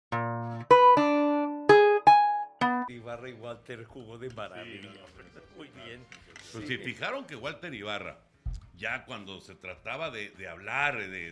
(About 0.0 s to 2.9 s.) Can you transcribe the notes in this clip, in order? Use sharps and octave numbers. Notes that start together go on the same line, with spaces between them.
A#2
B4
D4
G#4
G#5
B3